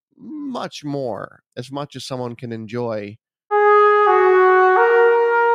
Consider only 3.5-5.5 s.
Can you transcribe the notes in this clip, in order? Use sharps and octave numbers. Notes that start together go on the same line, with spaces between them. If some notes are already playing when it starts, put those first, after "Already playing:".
Already playing: G#4
F#4
A#4